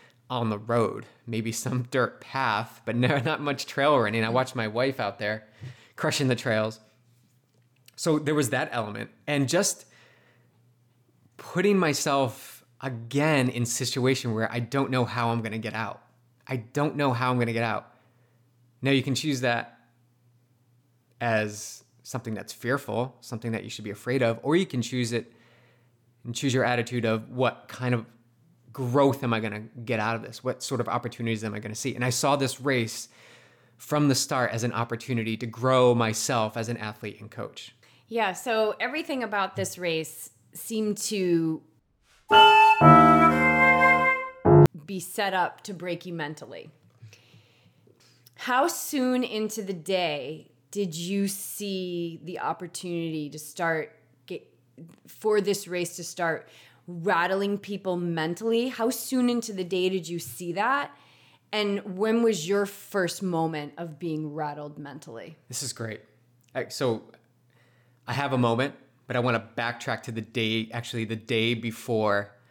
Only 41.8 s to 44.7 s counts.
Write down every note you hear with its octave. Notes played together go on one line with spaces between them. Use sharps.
G#4 A5 F6 F#7
D#2 E4
C5
G1 F2 G#3